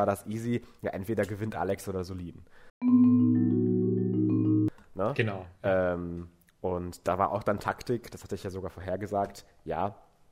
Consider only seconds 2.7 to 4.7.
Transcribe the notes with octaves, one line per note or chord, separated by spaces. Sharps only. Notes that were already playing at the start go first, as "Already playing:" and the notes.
B3
A2 C4
A2 C4
A2 D#4
F#3 E4
A2 F#4
F#3
A2 G4
F#3
A2 D#4
A2 C4
A2 D#4